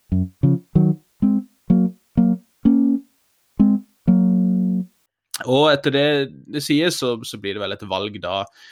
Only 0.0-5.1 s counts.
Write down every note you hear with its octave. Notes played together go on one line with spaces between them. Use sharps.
F#2
C#3 F3
D#3 F#3
G#3 C4
F#3 A#3
F#3 A#3
A#3 C#4
G#3 C4
F#3 A#3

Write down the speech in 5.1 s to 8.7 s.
Og etter det det sies, så, så, blir det vel et valg da